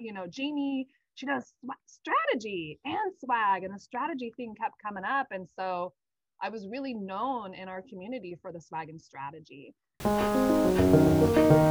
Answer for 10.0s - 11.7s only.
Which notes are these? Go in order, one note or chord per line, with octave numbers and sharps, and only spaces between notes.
G#3
G#4
C4
D#4
F#3
F#2
D#3
F#2
A#3
D#4
D#3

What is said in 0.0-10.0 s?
You know jamie she does strategy and swag and the strategy thing kept coming up. And so i was really known in our community for the swag and strategy.